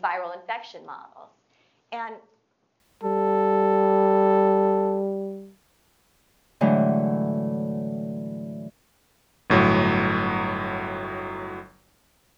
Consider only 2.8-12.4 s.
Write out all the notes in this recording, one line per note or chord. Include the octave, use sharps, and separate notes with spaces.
G3 A4
A2 D3 E3 F#3 G#3 A3
G1 A2 F#3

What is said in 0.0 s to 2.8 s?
viral infection models. And